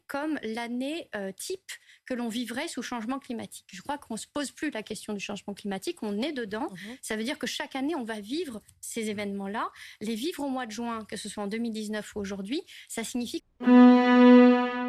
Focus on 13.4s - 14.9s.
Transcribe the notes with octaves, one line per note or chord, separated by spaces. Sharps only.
B3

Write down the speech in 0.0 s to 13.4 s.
comme l'année type que l'on vivrait sous changement climatique. Je crois qu'on ne se pose plus la question du changement climatique, on est dedans. Mhm. Ça veut dire que chaque année, on va vivre ces événements-là. Les vivre au mois de juin, que ce soit en 2019 ou aujourd'hui, ça signifie